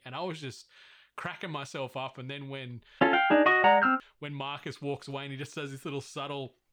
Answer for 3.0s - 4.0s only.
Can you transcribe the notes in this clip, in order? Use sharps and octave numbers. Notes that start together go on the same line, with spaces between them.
C#4 F4 A4
F5 G5
D4 D#4 G#4
F#4 D#5 C#6 D#6
G#3 D5 F#5 A#5
C4 E6 F6 G6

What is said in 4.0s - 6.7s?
when Marcus walks away and he just does this little subtle